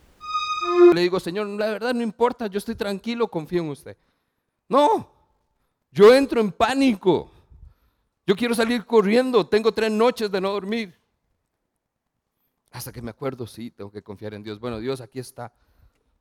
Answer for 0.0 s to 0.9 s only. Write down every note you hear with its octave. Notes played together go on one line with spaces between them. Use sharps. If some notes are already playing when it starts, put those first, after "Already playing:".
D#6
F4